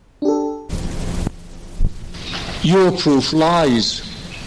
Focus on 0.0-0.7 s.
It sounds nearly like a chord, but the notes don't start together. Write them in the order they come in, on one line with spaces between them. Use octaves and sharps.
D4 G4 A4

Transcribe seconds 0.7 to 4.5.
Your proof lies